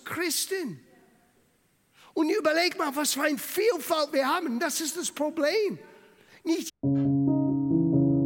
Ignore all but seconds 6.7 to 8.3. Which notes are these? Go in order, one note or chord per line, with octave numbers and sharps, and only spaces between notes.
C#3
C#3
D#4
D#4
E3
C#3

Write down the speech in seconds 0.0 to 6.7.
Christen. Und überleg mal, was für eine Vielfalt wir haben. Das ist das Problem. Nicht